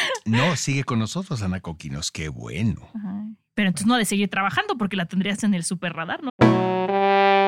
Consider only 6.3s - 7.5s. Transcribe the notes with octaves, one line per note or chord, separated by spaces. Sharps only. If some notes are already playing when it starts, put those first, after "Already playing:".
B2 F#3 A3 E4
G3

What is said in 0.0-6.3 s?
No, sigue con nosotros, Ana Coquinos. Qué bueno. Pero entonces no ha de seguir trabajando porque la tendrías en el super radar, ¿no,